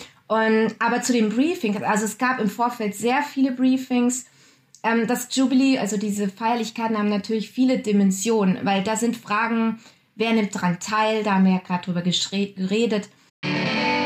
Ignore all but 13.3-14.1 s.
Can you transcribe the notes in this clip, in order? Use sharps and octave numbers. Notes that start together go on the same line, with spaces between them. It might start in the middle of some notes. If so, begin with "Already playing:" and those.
D3 F#3
F#3 A3
A3 C4
B3 D4